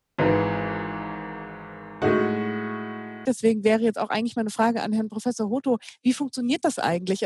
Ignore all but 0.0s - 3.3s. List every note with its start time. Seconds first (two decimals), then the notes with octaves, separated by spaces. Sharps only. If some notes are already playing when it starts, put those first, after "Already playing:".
0.18 G#1 G#2 E3
2.02 A2 G#3 D#4 F#4